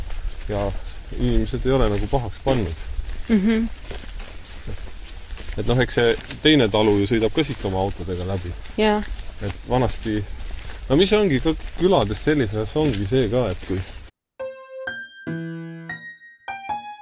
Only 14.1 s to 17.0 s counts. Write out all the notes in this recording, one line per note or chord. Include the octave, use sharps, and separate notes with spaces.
C5
G6
E3
A#6
G5
G#5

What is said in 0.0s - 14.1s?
ja inimesed ei ole nagu pahaks pannud mm. -hmm. et noh, eks see teine talu ju sõidab ka siit oma autodega läbi. jah. et vanasti, no mis ongi ka külades sellises asjas ongi see ka, et kui